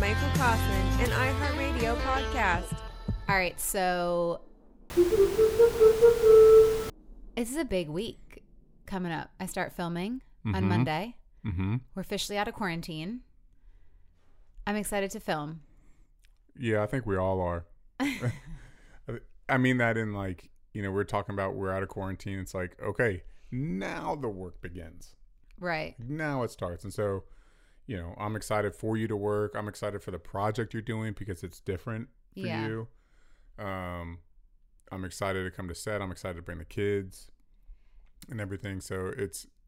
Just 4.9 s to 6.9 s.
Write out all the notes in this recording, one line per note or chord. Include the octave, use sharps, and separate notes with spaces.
F4
A4
G4
A4
A#4
A4
A#4
A4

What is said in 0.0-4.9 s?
Michael Caussin, an iHeartRadio podcast. All right, so